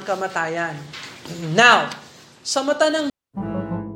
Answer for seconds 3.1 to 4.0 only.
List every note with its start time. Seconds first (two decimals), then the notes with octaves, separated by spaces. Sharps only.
3.35 A1 G#2 E3 G3
3.54 F#3
3.70 F3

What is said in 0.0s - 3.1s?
kamatayan. Now, sa mata ng